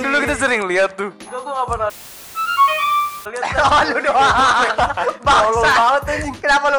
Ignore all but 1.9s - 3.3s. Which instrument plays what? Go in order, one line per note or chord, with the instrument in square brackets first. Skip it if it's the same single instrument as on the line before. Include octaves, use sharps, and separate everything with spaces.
[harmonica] E6
F6
C#6
D#5
D6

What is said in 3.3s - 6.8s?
lihat. Oh, lu doang. Bangsa. banget, anjing. Kenapa lu